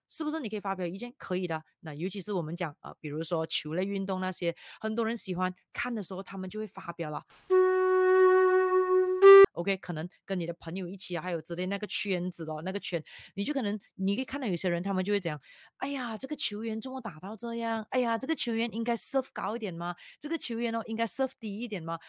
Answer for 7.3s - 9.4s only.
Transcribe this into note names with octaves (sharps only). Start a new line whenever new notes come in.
F#4
G4